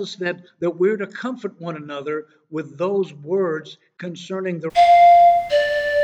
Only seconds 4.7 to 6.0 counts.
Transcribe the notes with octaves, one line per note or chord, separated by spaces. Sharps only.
F5
D5